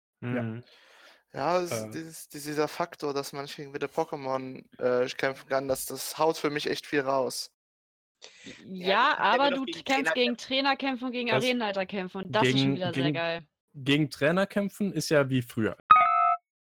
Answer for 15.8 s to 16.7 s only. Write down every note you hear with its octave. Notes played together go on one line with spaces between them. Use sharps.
F5 F#5 D#6 E6